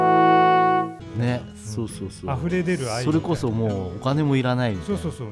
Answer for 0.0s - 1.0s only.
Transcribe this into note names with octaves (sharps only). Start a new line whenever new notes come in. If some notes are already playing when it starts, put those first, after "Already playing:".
Already playing: A2 E3 F#4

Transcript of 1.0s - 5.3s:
ね。そうそうそう。溢れ出る愛。それこそもうお金もいらないそうそうそう。